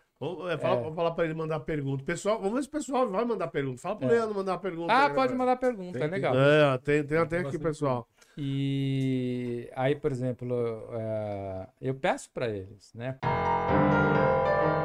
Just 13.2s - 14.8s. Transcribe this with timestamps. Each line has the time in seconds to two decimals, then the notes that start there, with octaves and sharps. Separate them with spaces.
13.23 F1 A#5
13.45 A#5
13.68 D#2 D3 G3 C5
13.91 A#4
14.15 F1 C5
14.45 D5
14.61 D#3